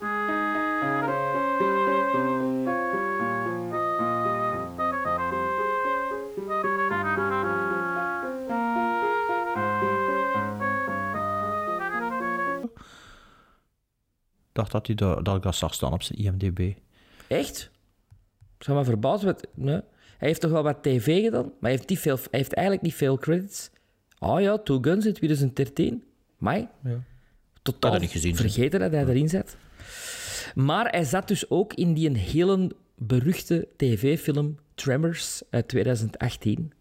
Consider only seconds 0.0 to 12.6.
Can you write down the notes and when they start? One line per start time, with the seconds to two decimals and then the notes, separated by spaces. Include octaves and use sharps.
0.02 G#3 G#4
0.28 D#4
0.55 D#4
0.82 C#3
1.02 A#4
1.07 C#4 C5
1.34 C#4
1.60 G3
1.87 C#4
2.14 C3
2.40 C4
2.67 F4 C#5
2.93 G3
3.19 A#2
3.46 F3
3.72 F3 D#5
3.99 A#2
4.25 G3
4.52 F2
4.78 C4 D#5
4.92 C#5
5.05 F2 D#5
5.18 C5
5.31 G3 C5
5.58 G#4
5.85 C#4
6.11 G#4
6.37 G3
6.50 D#5
6.63 G3 C#5
6.77 C#5
6.90 G2 F4
7.04 D#4
7.17 G3 C#4
7.30 C4
7.43 F3 C#4
7.70 F3
7.96 F4
8.23 C4
8.49 A#3 A#4
8.76 F4
9.02 G#4
9.29 F4
9.45 A#4
9.55 G#2 C5
9.82 G3
10.08 C#4
10.34 G#2
10.60 C4 C#5
10.88 G2 C#5
11.14 G2 D#5
11.41 G#3
11.67 F3
11.80 G4
11.90 A#3 G#4
12.00 A#4
12.10 C5
12.20 F3 C#5
12.37 C#5
12.47 C#4